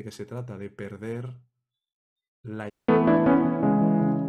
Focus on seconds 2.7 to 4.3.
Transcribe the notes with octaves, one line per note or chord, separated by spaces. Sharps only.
E3 A3 B3
E3 D4 E4
E3 B3 C#4
E3
C#3 G#3
E3
C#3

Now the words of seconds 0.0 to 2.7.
qué se trata de perder la